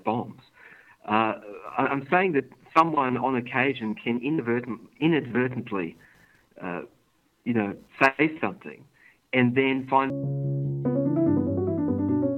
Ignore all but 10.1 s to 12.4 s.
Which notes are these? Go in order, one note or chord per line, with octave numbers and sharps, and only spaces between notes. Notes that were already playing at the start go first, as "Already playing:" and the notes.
Already playing: C#2 C#4
C#3
C#2
C#2
C#2 B3
C#4
E3 D4
E4
G2 D4
B3
G2 C#4
F#4
E3 E4
D4
G2 B3
D4
B2 D4
C#4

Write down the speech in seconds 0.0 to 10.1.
bombs. Uh, I'm saying that someone on occasion can inadvertent, inadvertently, uh, you know, say something and then find